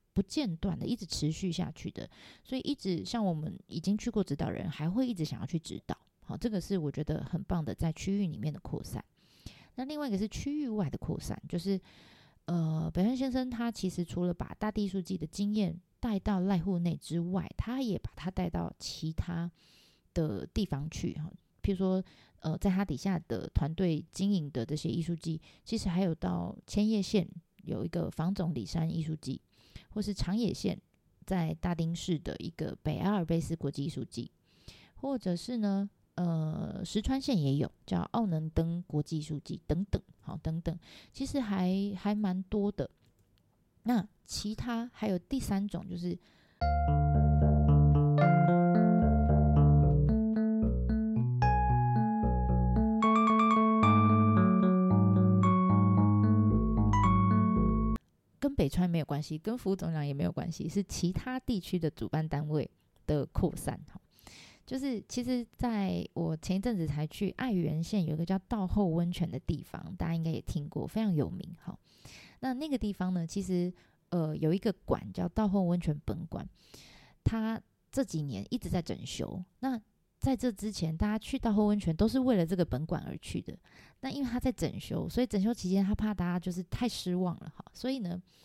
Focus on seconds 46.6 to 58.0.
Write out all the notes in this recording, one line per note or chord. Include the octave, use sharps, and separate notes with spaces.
D2 F5
D3
D2
D2
D3
D3
D5
F3 F5
F3
A3
D2
D2
D3
B1
A3
A3
B1
A3
B2
B1 G#5
B2
A3
B1
B1
A3
A3 C#6
D6
A3 C#6
D6
C#6
A3
G#2 D6
A3
F#3
F#3
G#2
F#3
F#3 C#6
G#2
G#2
A3
G#1
G#2
B5
F#3 C#6
A3
G#1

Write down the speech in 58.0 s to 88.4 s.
跟北川没有关系，跟福武总长也没有关系，是其他地区的主办单位的扩散，哈。就是，其实在我前一阵子才去爱媛县有一个叫道后温泉的地方，大家应该也听过，非常有名。哈，那那个地方呢，其实呃有一个馆叫道后温泉本馆，它这几年一直在整修。那在这之前，大家去大后温泉都是为了这个本馆而去的。那因为他在整修，所以整修期间他怕大家就是太失望了，哈，所以呢，